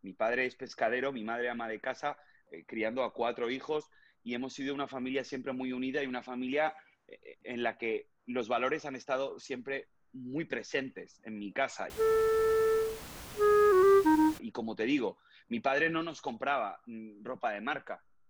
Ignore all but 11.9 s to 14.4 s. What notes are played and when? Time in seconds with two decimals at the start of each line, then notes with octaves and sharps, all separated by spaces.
11.99 A4
13.37 G#4
13.72 F#4
13.83 G4
14.05 D#4
14.17 D#4